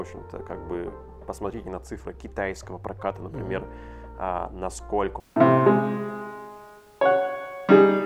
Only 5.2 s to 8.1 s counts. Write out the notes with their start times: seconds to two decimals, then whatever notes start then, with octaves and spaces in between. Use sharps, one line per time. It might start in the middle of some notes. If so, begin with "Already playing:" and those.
5.36 A2 C3
5.66 G#3
7.01 C#5 F#5
7.69 G3 D#4 G#4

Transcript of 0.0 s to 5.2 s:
общем-то, как бы, посмотрите на цифры китайского проката, например, а, насколько